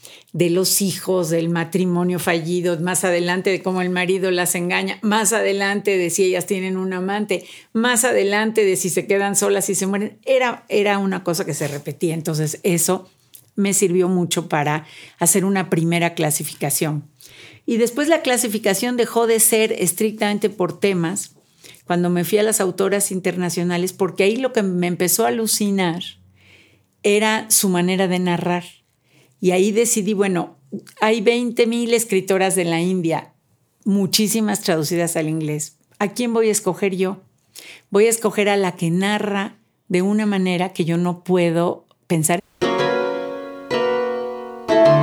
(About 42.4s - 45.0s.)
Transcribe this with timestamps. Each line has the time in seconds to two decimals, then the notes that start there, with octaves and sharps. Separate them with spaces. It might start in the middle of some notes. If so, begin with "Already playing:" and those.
42.62 F#3 A#3 C#4
42.78 B4 F5 G#5 B5
43.71 A#3 F#4 B4
44.68 A3 E4 F#4 A4
44.85 D3 A4 C6